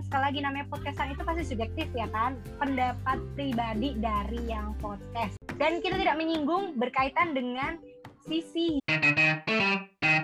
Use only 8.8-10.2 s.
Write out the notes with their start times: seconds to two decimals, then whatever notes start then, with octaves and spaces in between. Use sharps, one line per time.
8.89 D#3
9.03 D3
9.17 D#3
9.48 A3
9.60 G3
10.03 D#3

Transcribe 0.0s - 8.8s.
sekali lagi namanya podcastan itu pasti subjektif ya kan? Pendapat pribadi dari yang podcast. Dan kita tidak menyinggung berkaitan dengan sisi